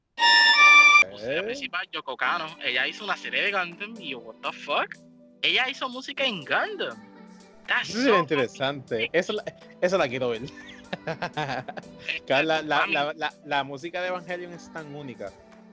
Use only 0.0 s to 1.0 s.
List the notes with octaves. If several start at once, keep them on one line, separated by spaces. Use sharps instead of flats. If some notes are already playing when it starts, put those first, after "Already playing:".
A#5 A6
D6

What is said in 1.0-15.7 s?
compositora principal, Yoko Kano. Ella hizo una serie de Gundam y yo, what the fuck? Ella hizo música en Gundam. That's Eso so interesante. Eso la, eso la quiero ver. Claro, la, la, la, la, la música de Evangelion es tan única.